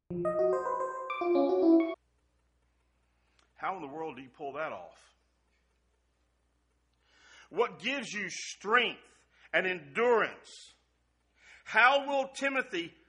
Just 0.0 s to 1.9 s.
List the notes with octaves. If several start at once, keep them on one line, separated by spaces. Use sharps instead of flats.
F3
D#5
F#4
C5
B4
C5
D6
F4
C#4
F#4
E4
C#6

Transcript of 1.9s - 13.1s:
How in the world do you pull that off? What gives you strength and endurance? How will Timothy